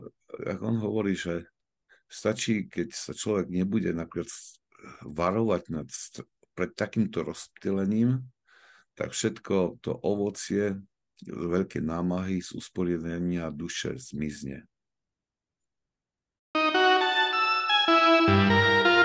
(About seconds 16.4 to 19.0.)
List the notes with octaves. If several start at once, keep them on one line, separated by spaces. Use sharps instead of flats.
D#4
F#4
A5
E6
G#5
E4
G2
A#4
F4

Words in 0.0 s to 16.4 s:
ako on hovorí, že stačí, keď sa človek nebude napríklad varovať nad, pred takýmto rozptýlením, tak všetko to ovocie, veľké námahy z usporiadania duše zmizne.